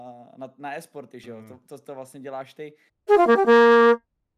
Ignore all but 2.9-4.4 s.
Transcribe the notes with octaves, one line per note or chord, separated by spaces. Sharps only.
G#4
F4
A#3
G4
A#3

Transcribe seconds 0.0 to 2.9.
na, na e-sporty, že jo, Mm. to, to, to vlastně děláš ty